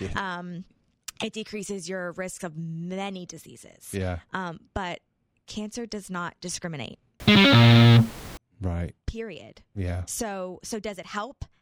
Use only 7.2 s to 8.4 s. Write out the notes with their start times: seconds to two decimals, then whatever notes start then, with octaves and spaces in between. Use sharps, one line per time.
7.28 G#3
7.36 G3
7.44 C#4
7.52 A#2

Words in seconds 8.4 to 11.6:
right, period. yeah. So, so does it help?